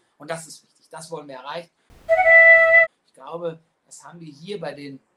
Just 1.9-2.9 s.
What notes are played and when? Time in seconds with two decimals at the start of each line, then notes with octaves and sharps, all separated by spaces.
2.09 E5
2.17 F#5
2.24 E5